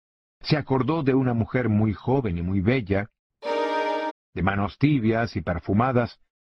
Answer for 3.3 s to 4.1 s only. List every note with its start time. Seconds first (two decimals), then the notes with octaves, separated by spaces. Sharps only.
3.44 D4 D#4 G#4 A#4 D5